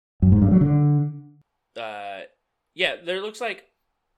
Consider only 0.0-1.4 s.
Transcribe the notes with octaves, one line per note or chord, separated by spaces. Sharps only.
F#2
G#2
G2
F#3
D3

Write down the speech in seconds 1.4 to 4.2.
uh yeah there looks like